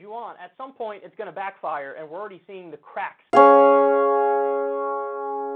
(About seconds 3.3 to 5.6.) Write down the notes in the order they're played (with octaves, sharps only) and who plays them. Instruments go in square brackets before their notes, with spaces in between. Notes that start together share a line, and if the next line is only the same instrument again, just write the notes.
[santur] C#4 G#4 F5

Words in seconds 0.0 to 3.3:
you want. At some point, it's going to backfire, and we're already seeing the cracks